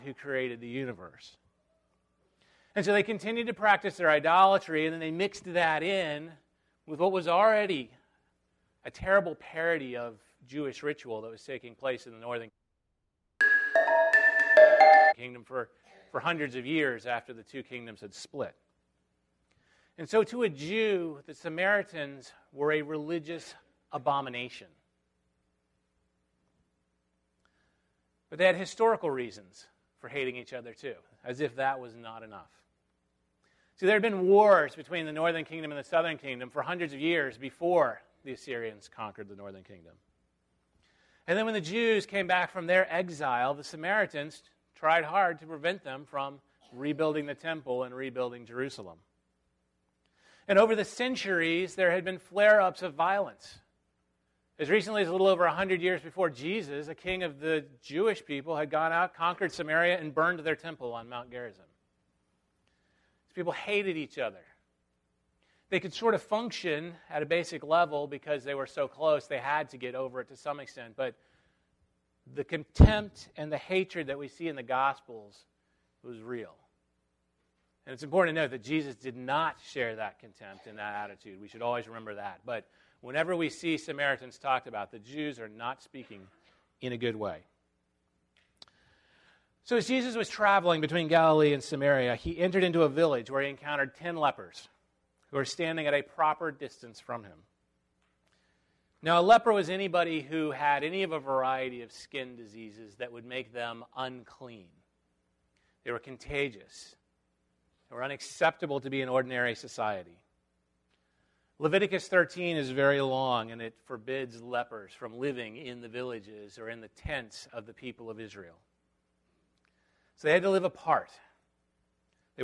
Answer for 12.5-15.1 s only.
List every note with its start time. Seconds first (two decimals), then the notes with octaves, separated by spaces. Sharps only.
13.41 G#6
13.75 E5
13.87 A#5
14.13 A6
14.40 A6
14.57 D#5
14.80 G5
14.93 A6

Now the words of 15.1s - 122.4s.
kingdom for, for hundreds of years after the two kingdoms had split. And so, to a Jew, the Samaritans were a religious abomination. But they had historical reasons for hating each other, too, as if that was not enough. See, there had been wars between the northern kingdom and the southern kingdom for hundreds of years before the Assyrians conquered the northern kingdom. And then when the Jews came back from their exile, the Samaritans tried hard to prevent them from rebuilding the temple and rebuilding Jerusalem. And over the centuries, there had been flare ups of violence. As recently as a little over 100 years before Jesus, a king of the Jewish people had gone out, conquered Samaria, and burned their temple on Mount Gerizim. These people hated each other. They could sort of function at a basic level because they were so close, they had to get over it to some extent. But the contempt and the hatred that we see in the Gospels was real. And it's important to note that Jesus did not share that contempt and that attitude. We should always remember that. But whenever we see Samaritans talked about, the Jews are not speaking in a good way. So, as Jesus was traveling between Galilee and Samaria, he entered into a village where he encountered ten lepers who were standing at a proper distance from him. Now, a leper was anybody who had any of a variety of skin diseases that would make them unclean. They were contagious, were unacceptable to be in ordinary society. Leviticus 13 is very long, and it forbids lepers from living in the villages or in the tents of the people of Israel. So they had to live apart. They